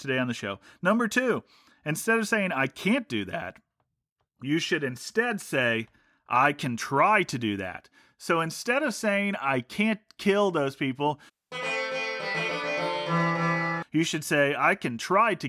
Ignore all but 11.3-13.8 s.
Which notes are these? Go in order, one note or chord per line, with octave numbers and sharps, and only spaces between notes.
B3
A3 C4
A3 C4
G3 B3
F3 A3
B3 D4
A3 C4
D3 F3
C3 E3
C3 E3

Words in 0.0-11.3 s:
today on the show. Number two, instead of saying, I can't do that, you should instead say, I can try to do that. So instead of saying, I can't kill those people,